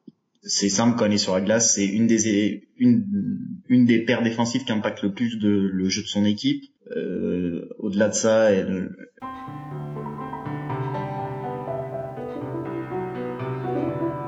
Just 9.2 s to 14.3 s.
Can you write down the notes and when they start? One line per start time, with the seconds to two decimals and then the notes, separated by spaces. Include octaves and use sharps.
9.22 C4 C6
9.47 D3
9.71 D2
9.96 A3 C6
10.06 B5
10.17 C4 C6
10.33 B5
10.45 D3
10.69 C3 B5
10.88 B5
10.94 G3 A5
11.18 C3 G5
11.43 B3 F#5
11.67 C3 E5
11.92 G3 E5
12.16 B3 A4
12.35 D4
12.41 C3
12.53 E4
12.65 C2
12.72 E4
12.90 F#3 F#4
13.15 B3
13.39 C3
13.64 B3 F#4
13.75 D4
13.82 E4
13.88 D3
14.01 E4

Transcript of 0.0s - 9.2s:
c'est simple quand elle est sur la glace, c'est une des une une des paires défensives qui impacte le plus de le jeu de son équipe. Euh, au-delà de ça, elle